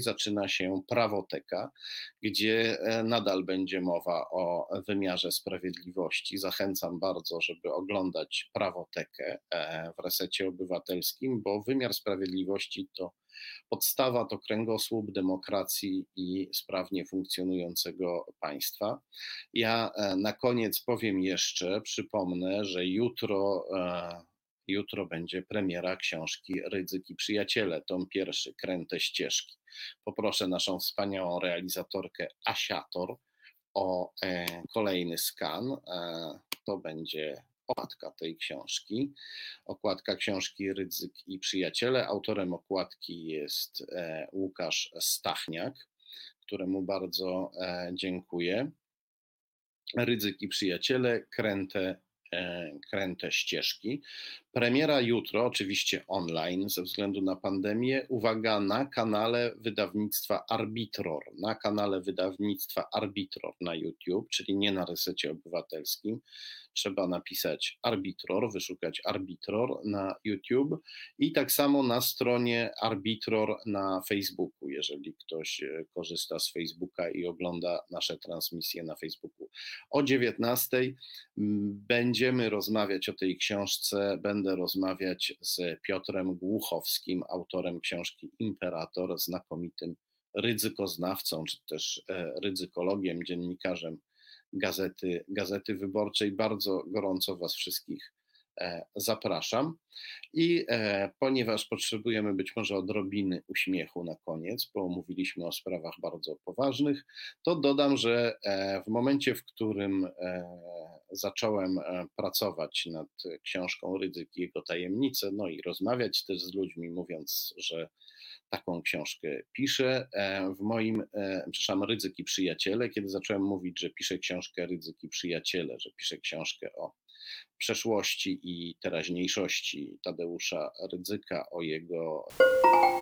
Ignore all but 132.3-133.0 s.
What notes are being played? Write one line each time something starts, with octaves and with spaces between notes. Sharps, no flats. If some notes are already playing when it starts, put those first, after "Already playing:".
C5
F4 A#5
G#5
G5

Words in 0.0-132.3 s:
zaczyna się prawoteka, gdzie e, nadal będzie mowa o wymiarze sprawiedliwości. Zachęcam bardzo, żeby oglądać prawotekę e, w resecie obywatelskim, bo wymiar sprawiedliwości to podstawa, to kręgosłup demokracji i sprawnie funkcjonującego państwa. Ja na koniec powiem jeszcze, przypomnę, że jutro Jutro będzie premiera książki Rydzyki Przyjaciele, tom pierwszy, Kręte ścieżki. Poproszę naszą wspaniałą realizatorkę Asiator o e, kolejny skan. E, to będzie okładka tej książki. Okładka książki Rydzyk i Przyjaciele. Autorem okładki jest e, Łukasz Stachniak, któremu bardzo e, dziękuję. Rydzyk i Przyjaciele, Kręte kręte ścieżki. Premiera jutro, oczywiście online, ze względu na pandemię. Uwaga, na kanale wydawnictwa Arbitror, na kanale wydawnictwa Arbitror na YouTube, czyli nie na resecie obywatelskim trzeba napisać Arbitror, wyszukać Arbitror na YouTube i tak samo na stronie Arbitror na Facebooku, jeżeli ktoś e, korzysta z Facebooka i ogląda nasze transmisje na Facebooku. O 19 będziemy rozmawiać o tej książce, będę rozmawiać z Piotrem Głuchowskim, autorem książki Imperator, znakomitym ryzykoznawcą, czy też e, ryzykologiem, dziennikarzem Gazety, Gazety Wyborczej. Bardzo gorąco Was wszystkich e, zapraszam. I e, ponieważ potrzebujemy być może odrobiny uśmiechu na koniec, bo mówiliśmy o sprawach bardzo poważnych, to dodam, że e, w momencie, w którym zacząłem pracować nad książką Rydzyk i jego tajemnice, no i rozmawiać też z ludźmi, mówiąc, że taką książkę piszę. E, w moim, e, przepraszam, Rydzyki Przyjaciele, kiedy zacząłem mówić, że piszę książkę Rydzyki Przyjaciele, że piszę książkę o przeszłości i teraźniejszości Tadeusza Rydzyka, o jego